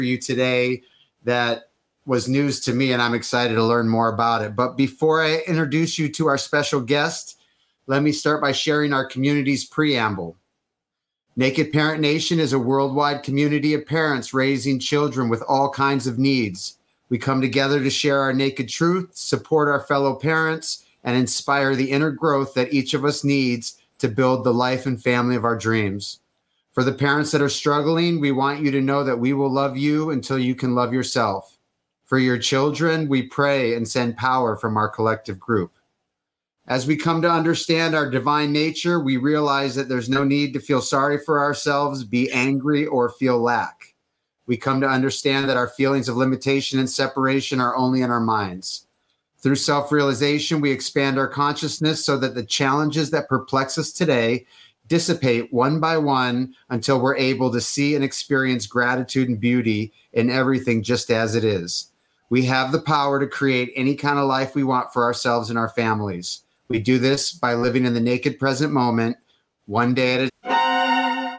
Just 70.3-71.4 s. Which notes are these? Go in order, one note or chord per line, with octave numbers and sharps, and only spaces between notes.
C4 F#5 A#5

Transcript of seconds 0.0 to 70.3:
you today that was news to me, and I'm excited to learn more about it. But before I introduce you to our special guest, let me start by sharing our community's preamble. Naked Parent Nation is a worldwide community of parents raising children with all kinds of needs. We come together to share our naked truth, support our fellow parents, and inspire the inner growth that each of us needs to build the life and family of our dreams. For the parents that are struggling, we want you to know that we will love you until you can love yourself. For your children, we pray and send power from our collective group. As we come to understand our divine nature, we realize that there's no need to feel sorry for ourselves, be angry, or feel lack. We come to understand that our feelings of limitation and separation are only in our minds. Through self realization, we expand our consciousness so that the challenges that perplex us today dissipate one by one until we're able to see and experience gratitude and beauty in everything just as it is. We have the power to create any kind of life we want for ourselves and our families. We do this by living in the naked present moment, one day at a